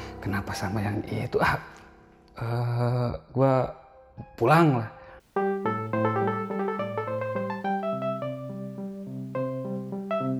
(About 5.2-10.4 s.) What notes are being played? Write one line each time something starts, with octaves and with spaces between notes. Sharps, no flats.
G3 G4
A2 A4
A2 C5
A4
G4
G3
A4
G3 A4
G4
A4
A2 D5
A4
A2 C5
C5
G3 C5
A5
G3 G5
E5
C3
E5
C3 D5
G3
G3
C3
C3 C5
G3
G3
E5
C3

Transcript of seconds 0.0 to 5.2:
kenapa sama yang itu? Ah eh gua pulang lah.